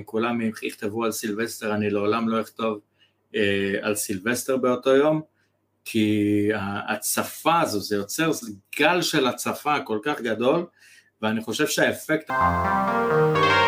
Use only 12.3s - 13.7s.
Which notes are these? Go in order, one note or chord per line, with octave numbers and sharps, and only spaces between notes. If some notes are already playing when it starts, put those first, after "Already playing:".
Already playing: C3 C5
F2
G3
A#3
D#3
G2 C#5
C5
A#4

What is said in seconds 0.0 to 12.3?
כולם יכתבו על סילבסטר, אני לעולם לא אכתוב אה, על סילבסטר באותו יום, כי הצפה הזו, זה יוצר גל של הצפה כל כך גדול, ואני חושב שהאפקט